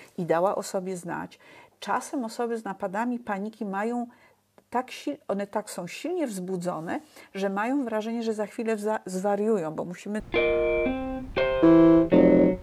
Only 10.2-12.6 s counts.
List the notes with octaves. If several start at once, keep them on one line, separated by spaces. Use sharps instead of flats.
F4 A#4 D#5
C4
G4 C5
E3
F1 F#3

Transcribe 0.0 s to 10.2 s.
i dała o sobie znać. Czasem osoby z napadami paniki mają tak one tak są silnie wzbudzone, że mają wrażenie, że za chwilę zwariują, bo musimy